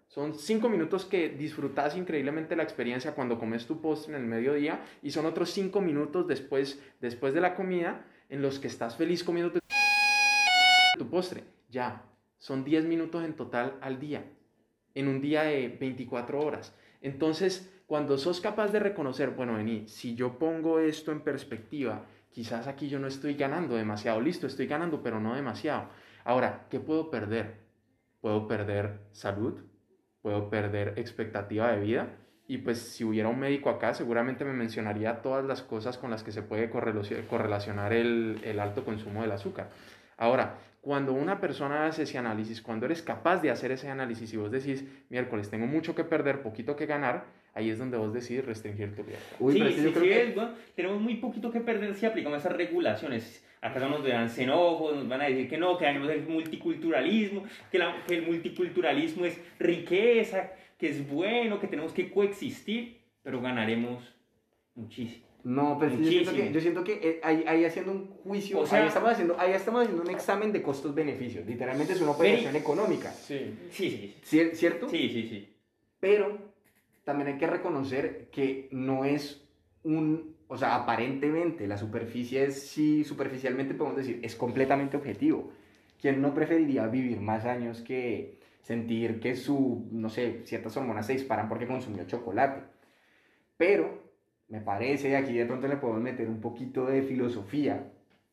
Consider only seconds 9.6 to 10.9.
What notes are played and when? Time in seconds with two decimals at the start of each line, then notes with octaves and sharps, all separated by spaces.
9.73 G#5
10.47 F#5